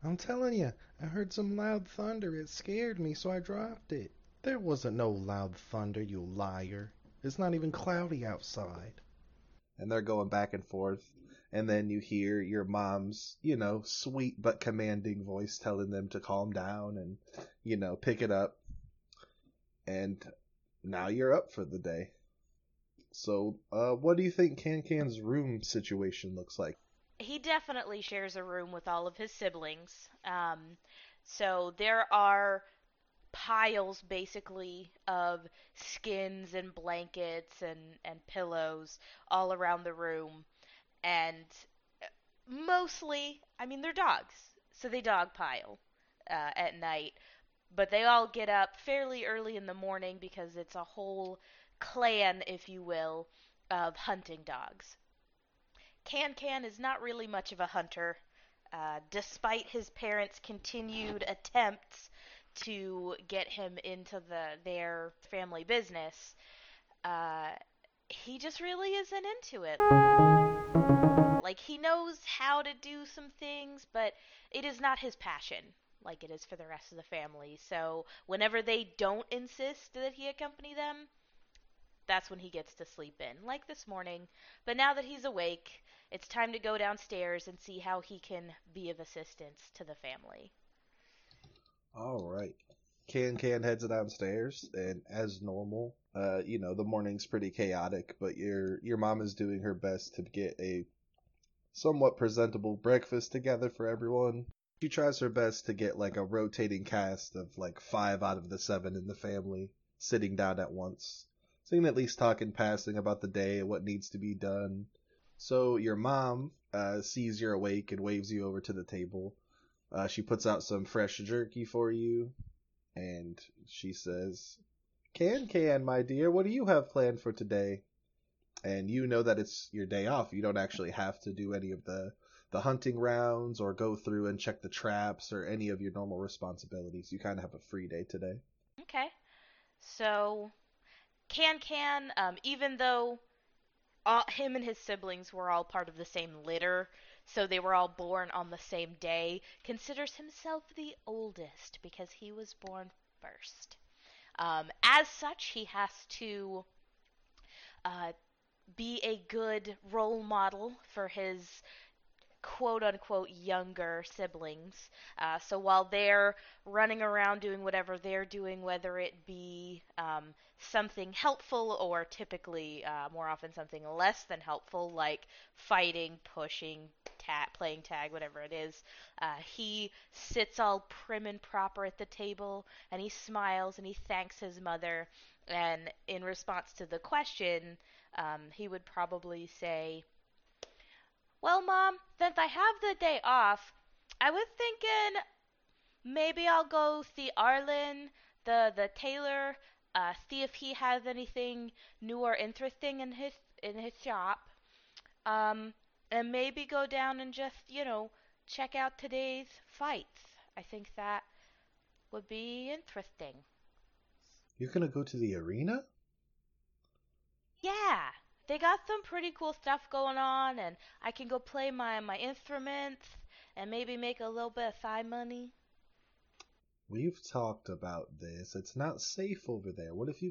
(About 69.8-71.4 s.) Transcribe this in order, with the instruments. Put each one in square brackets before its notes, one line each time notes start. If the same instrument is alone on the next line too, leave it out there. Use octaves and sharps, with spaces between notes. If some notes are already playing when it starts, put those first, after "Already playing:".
Already playing: [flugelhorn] G#4
[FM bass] C#3
D#3
[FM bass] E3 [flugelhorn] C#4
[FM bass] C#3
D#3
D#3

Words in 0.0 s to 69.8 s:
"I'm telling you, I heard some loud thunder. It scared me, so I dropped it." There wasn't no loud thunder, you liar. It's not even cloudy outside. And they're going back and forth. And then you hear your mom's, you know, sweet but commanding voice telling them to calm down and, you know, pick it up. And now you're up for the day. So, uh, what do you think Can Can's room situation looks like? He definitely shares a room with all of his siblings. Um, so there are piles basically of skins and blankets and, and pillows all around the room. And mostly, I mean, they're dogs, so they dog pile uh, at night. But they all get up fairly early in the morning because it's a whole clan, if you will, of hunting dogs. Can Can is not really much of a hunter. Uh, despite his parents' continued attempts to get him into the their family business, uh, he just really isn't into it.